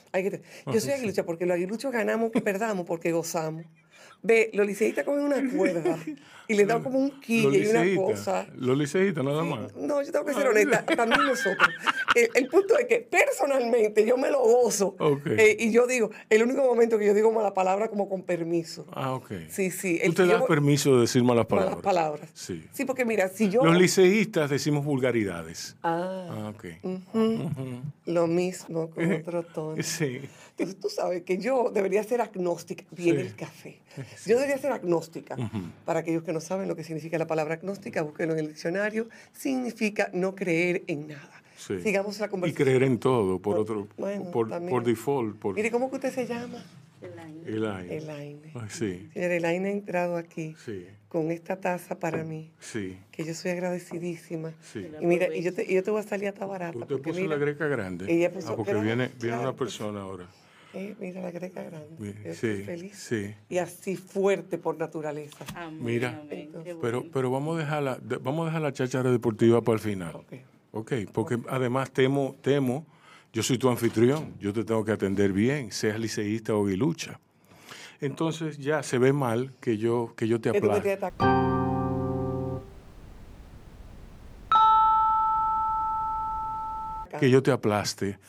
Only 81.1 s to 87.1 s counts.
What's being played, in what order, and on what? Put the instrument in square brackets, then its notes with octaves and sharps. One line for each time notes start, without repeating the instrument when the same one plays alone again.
[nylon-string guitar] F#2 C3 [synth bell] G4 G5 D6
[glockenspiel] A5 E6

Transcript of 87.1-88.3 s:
Que yo te aplaste.